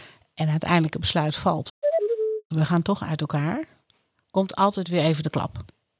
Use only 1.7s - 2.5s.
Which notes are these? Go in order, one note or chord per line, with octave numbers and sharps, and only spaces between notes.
D5
E5
G#4
A#4
A4